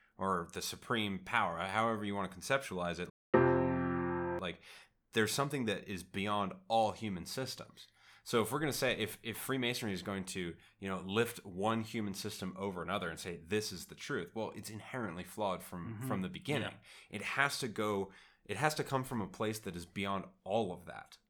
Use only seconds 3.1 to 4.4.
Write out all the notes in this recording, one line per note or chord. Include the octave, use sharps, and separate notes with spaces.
F2 C3 F3 C4